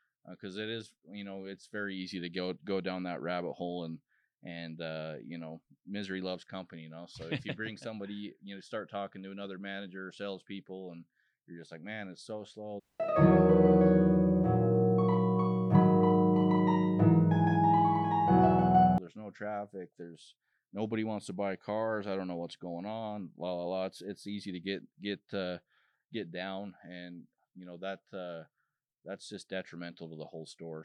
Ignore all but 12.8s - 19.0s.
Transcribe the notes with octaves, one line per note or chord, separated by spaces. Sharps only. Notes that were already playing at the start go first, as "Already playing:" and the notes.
E5
D#5
E2 D#3 F#3 C#5
C#5
B4
B4
C#5
A#2 F#3
C#6
B5
C#6
G#2 D#3 F#3 B5
B5
B5
B5
A#5
G#2 E3
G#5
G#5
A#5
B5
C#6
B5
G#5
A#5
E2 B2 F#3 F#5
F#5
E5
F#5
F#5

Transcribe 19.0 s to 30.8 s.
There's no traffic. There's nobody wants to buy cars. I don't know what's going on. La la la. It's it's easy to get get uh, get down and you know that uh, that's just detrimental to the whole store.